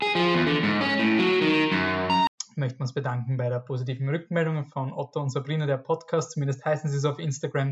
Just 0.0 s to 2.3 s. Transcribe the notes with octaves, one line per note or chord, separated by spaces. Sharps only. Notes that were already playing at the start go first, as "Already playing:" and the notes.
G#4
F3
E2
D3
G#2
C#4
A2
F#3
D#3
F#2
A#5